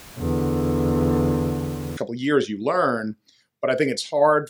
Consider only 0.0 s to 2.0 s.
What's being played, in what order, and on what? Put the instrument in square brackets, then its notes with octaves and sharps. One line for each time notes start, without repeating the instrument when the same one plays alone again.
[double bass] E2 D3